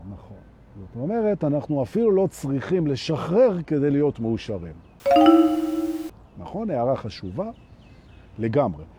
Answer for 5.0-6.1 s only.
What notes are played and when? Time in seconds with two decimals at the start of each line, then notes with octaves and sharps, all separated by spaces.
5.06 C#5
5.11 F5
5.16 D#4
5.21 G5
5.26 E4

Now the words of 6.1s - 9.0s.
נכון? הערה חשובה לגמרי.